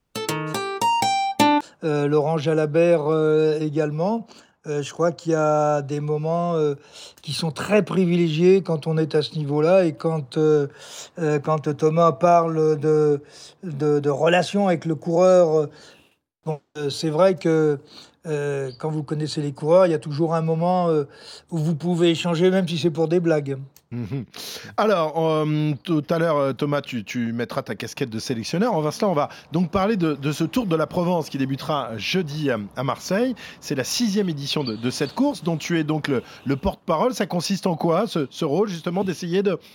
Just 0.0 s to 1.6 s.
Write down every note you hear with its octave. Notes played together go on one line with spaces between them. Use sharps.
A4
D#3
G4
A#5
G5
D4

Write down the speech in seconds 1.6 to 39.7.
euh, Laurent Jalabert également. Euh, je crois qu'il y a des moments euh, qui sont très privilégiés quand on est à ce niveau-là et quand, euh, quand Thomas parle de, de, de relations avec le coureur. Euh, Bon, c'est vrai que euh, quand vous connaissez les coureurs, il y a toujours un moment euh, où vous pouvez échanger, même si c'est pour des blagues. Mhm. Alors, euh, tout à l'heure, Thomas, tu, tu mettras ta casquette de sélectionneur. En cela, on va donc parler de, de ce Tour de la Provence qui débutera jeudi à, à Marseille. C'est la sixième édition de, de cette course dont tu es donc le, le porte-parole. Ça consiste en quoi, ce, ce rôle, justement, d'essayer de,